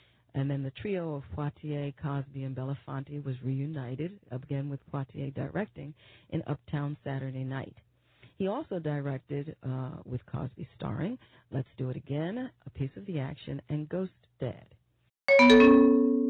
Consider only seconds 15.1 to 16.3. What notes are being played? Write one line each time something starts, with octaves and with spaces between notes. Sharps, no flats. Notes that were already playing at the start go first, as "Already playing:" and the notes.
C#5
B3
A4
C#4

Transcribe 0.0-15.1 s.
And then the trio of Poitier, Cosby, and Belafonte was reunited, again with Poitier directing, in Uptown Saturday Night. He also directed, uh, with Cosby starring, Let's Do It Again, A Piece of the Action, and Ghost Dad.